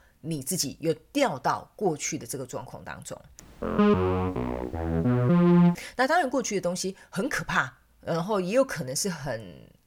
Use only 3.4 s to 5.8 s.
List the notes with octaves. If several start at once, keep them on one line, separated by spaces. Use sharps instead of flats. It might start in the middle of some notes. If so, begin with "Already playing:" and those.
F1
G#3
F#2
B1
E2
B2
F3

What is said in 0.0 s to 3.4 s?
你自己又掉到过去的这个状况当中。